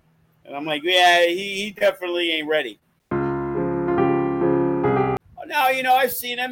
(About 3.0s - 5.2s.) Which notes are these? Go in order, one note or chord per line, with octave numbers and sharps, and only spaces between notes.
C#2 F4
C#3 F3
F4
C#2 G4
C#3 F3
C2 G#4
G4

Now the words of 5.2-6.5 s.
Oh, no, you know, I've seen him.